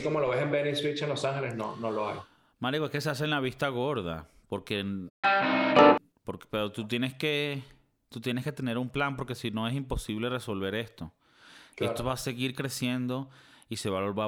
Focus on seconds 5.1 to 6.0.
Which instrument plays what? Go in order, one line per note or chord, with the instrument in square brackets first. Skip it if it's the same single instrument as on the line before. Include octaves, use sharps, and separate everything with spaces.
[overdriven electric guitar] G3 [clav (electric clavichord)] G5
[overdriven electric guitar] C2 D#4
[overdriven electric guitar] G#2 B2 [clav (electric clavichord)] B3 A4 [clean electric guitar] D4 A#4 D5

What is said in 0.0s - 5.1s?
como lo ves en Venice Beach en Los Ángeles, no, no lo hay. Marico, es que se hace en la vista gorda. Porque,